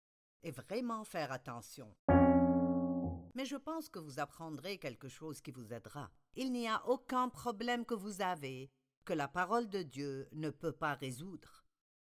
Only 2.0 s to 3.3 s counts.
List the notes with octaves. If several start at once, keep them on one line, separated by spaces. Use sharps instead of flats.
F2 C#4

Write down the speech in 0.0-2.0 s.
et vraiment faire attention.